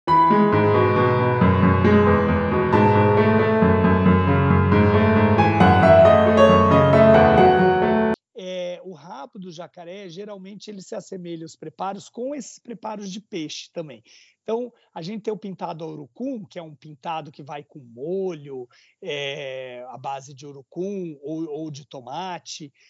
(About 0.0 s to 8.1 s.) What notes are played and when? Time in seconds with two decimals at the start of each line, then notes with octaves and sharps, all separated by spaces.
0.07 E3 B5
0.30 G#3
0.52 G#2
0.74 B2
0.96 B2
1.19 B2
1.41 F#2
1.62 F#2
1.84 G#3
2.07 E2
2.28 E2
2.52 B2
2.73 G#2 A5
2.95 G#2
3.17 A3
3.39 A3
3.62 F#2
3.84 F#2
4.05 F#2
4.27 C#3
4.50 F#2
4.72 G#2
4.94 A3
5.16 G#2
5.38 E3 G#5
5.60 F#2 F#5
5.82 F#2 E5
6.05 A3 D#5
6.26 A3
6.37 C#5
6.49 F#2
6.71 C#3 D#5
6.93 A3 E5
7.14 E2 F#5
7.38 F#3 F#5
7.59 F#3
7.82 A3